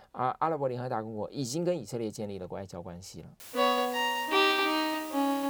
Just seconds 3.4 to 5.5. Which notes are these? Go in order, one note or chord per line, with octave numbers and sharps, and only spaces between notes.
B3 C#5
A#5
D#4 G4
D#4
C#4